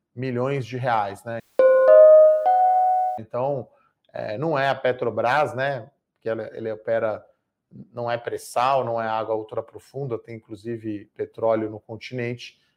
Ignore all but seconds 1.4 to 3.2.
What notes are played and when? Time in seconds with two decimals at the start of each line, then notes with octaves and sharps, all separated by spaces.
1.59 C5
1.88 D#5
2.46 F#5